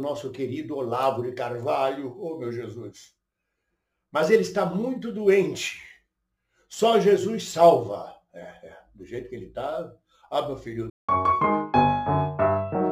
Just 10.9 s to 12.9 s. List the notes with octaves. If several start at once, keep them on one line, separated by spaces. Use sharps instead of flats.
F#2 C#6
C#6
D#3 G#3 C6
G1 G#5
F#2 D3
G2 E5
D#3 F#3